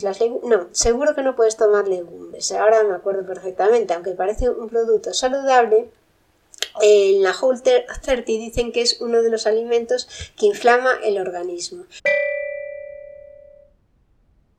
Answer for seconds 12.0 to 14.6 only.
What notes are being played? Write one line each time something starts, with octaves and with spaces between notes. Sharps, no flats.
C#5 D5 B6 D7